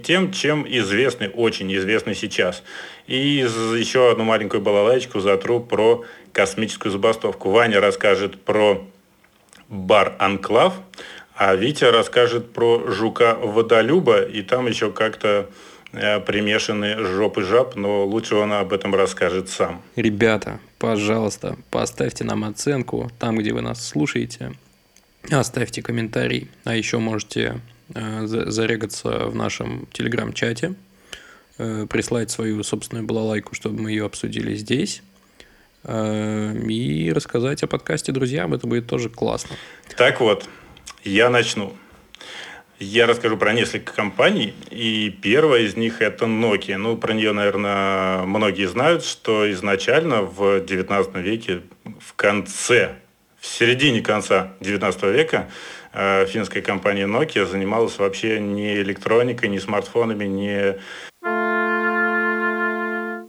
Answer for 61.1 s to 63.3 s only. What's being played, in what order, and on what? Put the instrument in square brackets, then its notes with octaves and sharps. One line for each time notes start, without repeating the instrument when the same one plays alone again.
[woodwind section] A3 F4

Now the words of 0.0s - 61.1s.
тем, чем известны, очень известны сейчас. И еще одну маленькую балалайку затру про космическую забастовку. Ваня расскажет про бар «Анклав», а Витя расскажет про жука-водолюба, и там еще как-то э, примешаны жопы жаб, но лучше он об этом расскажет сам. Ребята, пожалуйста, поставьте нам оценку там, где вы нас слушаете. Оставьте комментарий. А еще можете э, за- зарегаться в нашем телеграм-чате, э, прислать свою собственную балалайку, чтобы мы ее обсудили здесь. Э, И рассказать о подкасте друзьям. Это будет тоже классно. Так вот, я начну. Я расскажу про несколько компаний, и первая из них это Nokia. Ну, про нее, наверное, многие знают, что изначально в 19 веке, в конце, в середине конца 19 века, э, финская компания Nokia занималась вообще не электроникой, не смартфонами, не